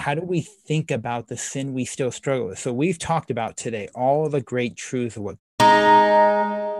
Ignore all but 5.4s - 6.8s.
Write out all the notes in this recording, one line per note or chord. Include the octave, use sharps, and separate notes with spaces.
G#3 D#4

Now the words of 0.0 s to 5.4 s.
How do we think about the sin we still struggle with? So we've talked about today all the great truths of what